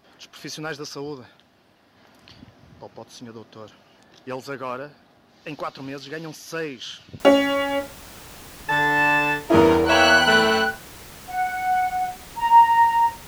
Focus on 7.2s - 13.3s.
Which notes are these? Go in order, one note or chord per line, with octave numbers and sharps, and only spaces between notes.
C#4
D3 A5
E2 G2 C#3 E4 A#4
A#3 C#5 E5 G5 B5 F#6
F#2 A3 E5
F#5
A#5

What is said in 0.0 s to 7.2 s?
dos profissionais da saúde. Popó do senhor doutor. Eles agora, em quatro meses, ganham seis